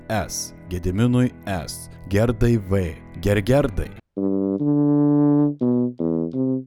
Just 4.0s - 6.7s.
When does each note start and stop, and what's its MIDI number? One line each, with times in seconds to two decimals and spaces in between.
4.17 4.57 43
4.60 5.47 50
5.61 5.85 47
5.99 6.26 40
6.33 6.55 48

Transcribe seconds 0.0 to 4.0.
S, Gediminui S, Gerdai V, Gergerdai,